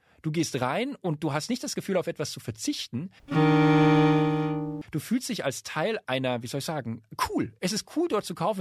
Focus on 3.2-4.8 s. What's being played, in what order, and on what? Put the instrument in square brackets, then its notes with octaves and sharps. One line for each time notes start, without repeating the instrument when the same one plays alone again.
[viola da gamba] D#3 D4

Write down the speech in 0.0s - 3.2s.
Du gehst rein und du hast nicht das Gefühl, auf etwas zu verzichten.